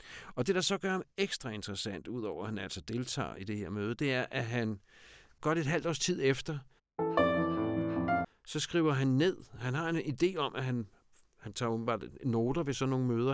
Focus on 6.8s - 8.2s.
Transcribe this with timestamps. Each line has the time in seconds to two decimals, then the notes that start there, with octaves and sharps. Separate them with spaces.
6.98 E3 A4
7.17 F2 D5
7.37 E3
7.57 A2
7.76 E3
7.96 F2
8.08 F5